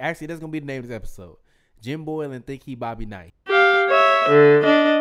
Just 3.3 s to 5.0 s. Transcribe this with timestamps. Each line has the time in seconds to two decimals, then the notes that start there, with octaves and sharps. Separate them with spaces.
3.48 G4 F5
3.89 C#5 E5
4.29 D3
4.62 D4 D#5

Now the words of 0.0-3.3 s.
Actually, that's gonna be the name of this episode. Jim Boylen think he Bobby Knight.